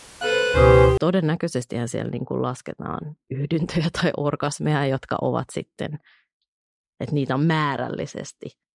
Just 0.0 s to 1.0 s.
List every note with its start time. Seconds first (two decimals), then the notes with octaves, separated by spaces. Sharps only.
0.21 A4 B4 C5 F5 F#6
0.54 C#2 B2 E3 C#4 G4 C5 D#6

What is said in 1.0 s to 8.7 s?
todennäköisesti siellä niin kuin lasketaan yhdyntöjä tai orgasmeja, jotka ovat sitten, että niitä on määrällisesti